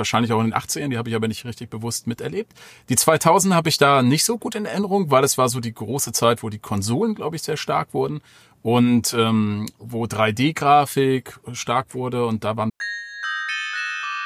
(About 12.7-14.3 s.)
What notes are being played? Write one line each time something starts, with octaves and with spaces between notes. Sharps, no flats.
G#6 A#6
D#6 E6 G6
A6 C#7 D#7 E7 G7
F#6 A#6 E7
D6